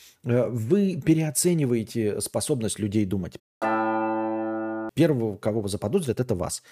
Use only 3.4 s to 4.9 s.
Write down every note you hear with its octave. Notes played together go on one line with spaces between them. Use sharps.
A2 E5 G5 A5